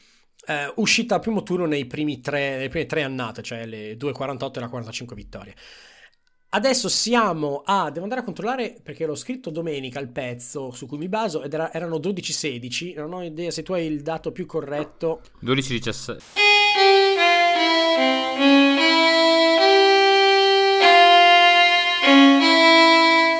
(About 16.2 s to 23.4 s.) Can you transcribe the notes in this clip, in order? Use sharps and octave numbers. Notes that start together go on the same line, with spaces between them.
G#4
G4
F4
E4
C4
C#4
E4
G4
F4
C#4
E4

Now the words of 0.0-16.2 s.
eh, uscita al primo turno nei primi tre, nelle prime tre annate, cioè le 2,48 e la 45 vittorie. Adesso siamo a. Devo andare a controllare perché l'ho scritto domenica il pezzo su cui mi baso ed era, erano 12-16. Non ho idea se tu hai il dato più corretto. 12-17.